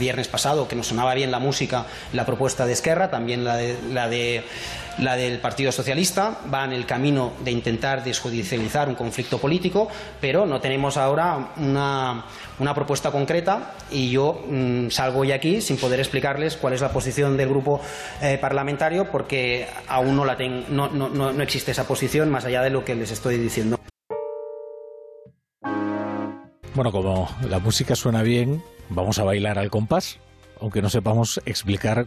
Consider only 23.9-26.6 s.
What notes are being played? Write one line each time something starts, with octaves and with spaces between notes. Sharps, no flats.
A4 A#4 D5
G#2 C#4 D#4 E4 G#5 C#6 G6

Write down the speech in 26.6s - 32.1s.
Bueno, como la música suena bien, vamos a bailar al compás aunque no sepamos explicar